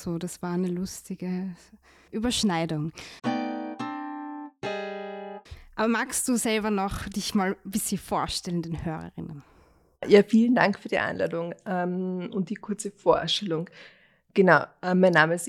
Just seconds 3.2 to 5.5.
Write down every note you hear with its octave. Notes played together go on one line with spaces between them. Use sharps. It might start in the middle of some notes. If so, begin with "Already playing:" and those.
A3 B3 D#4 D5 G5
C4 D4
G3 G#4 D#5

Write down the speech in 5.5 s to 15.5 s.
Aber magst du selber noch dich mal ein bisschen vorstellen, den Hörerinnen? Ja, vielen Dank für die Einladung ähm, und die kurze Vorstellung. Genau, äh, mein Name ist